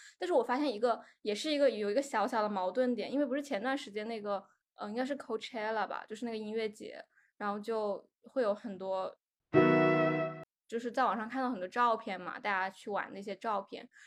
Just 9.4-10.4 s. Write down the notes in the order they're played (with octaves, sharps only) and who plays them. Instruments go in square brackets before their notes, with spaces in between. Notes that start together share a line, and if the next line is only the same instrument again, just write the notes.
[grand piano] D#3 F#3 B3 [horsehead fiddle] F#4 E5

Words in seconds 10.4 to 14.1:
就是在网上看到很多照片嘛，大家去玩那些照片，